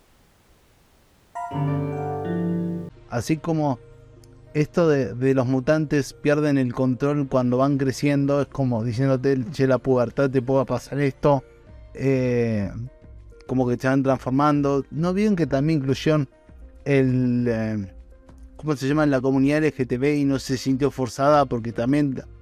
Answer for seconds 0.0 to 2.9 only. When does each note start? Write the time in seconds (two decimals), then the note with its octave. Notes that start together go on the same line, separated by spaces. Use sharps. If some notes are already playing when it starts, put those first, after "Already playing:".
1.35 F5 A#5 B5
1.51 G2 D3 B3 C#4
1.67 D5 G6
1.92 F5 F#5
2.25 F3 E4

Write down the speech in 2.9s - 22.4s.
así como esto de, de los mutantes pierden el control cuando van creciendo, es como diciéndote, che, la pubertad te pueda pasar esto, eh, como que se van transformando. No vieron que también incluyeron el, eh, ¿cómo se llama? La comunidad LGTB y no se sintió forzada porque también